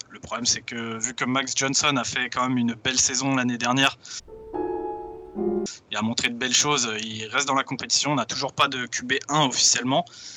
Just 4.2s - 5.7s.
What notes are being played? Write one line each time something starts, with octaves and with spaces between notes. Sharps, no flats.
A4
D#4 F4 F#4 A4 G#5
G3 G#3 F4 F#4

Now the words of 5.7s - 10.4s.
et a montré de belles choses, il reste dans la compétition. On n'a toujours pas de QB 1 officiellement.